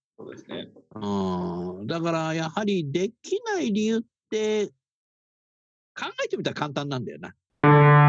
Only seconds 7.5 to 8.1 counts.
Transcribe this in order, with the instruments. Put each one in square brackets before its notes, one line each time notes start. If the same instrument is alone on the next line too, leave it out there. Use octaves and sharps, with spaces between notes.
[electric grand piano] D3